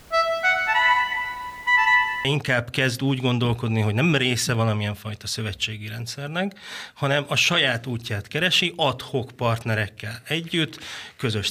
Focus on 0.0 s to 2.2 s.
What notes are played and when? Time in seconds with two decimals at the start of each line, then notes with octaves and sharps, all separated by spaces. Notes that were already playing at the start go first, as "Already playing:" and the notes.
0.12 E5
0.44 F#5
0.68 A5
0.74 B5
1.67 B5
1.77 A5
1.86 B5